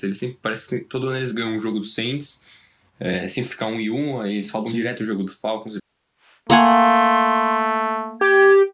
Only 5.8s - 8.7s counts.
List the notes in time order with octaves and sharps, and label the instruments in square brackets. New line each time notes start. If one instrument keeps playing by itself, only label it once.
[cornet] A3 [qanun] A#3 F#5 G#5 [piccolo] C6
[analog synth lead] G4 [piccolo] G#6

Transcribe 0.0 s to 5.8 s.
Ele sempre parece que todo ano eles ganham um jogo do Saints. É, sempre ficar um e um, aí eles roubam direto o jogo dos Falcons e